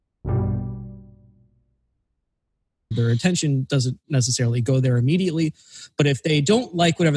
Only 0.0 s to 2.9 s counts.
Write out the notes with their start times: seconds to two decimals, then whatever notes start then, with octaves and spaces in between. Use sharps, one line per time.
0.25 A#1 G2 B2 G3